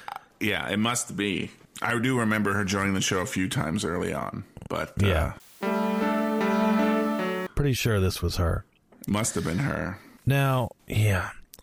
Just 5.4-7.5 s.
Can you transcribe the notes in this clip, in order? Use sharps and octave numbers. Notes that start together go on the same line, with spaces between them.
G3 A3
A3 D4 A4
G3 A3
D4 A4
F#3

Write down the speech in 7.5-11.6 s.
pretty sure this was her. must have been her. Now, yeah,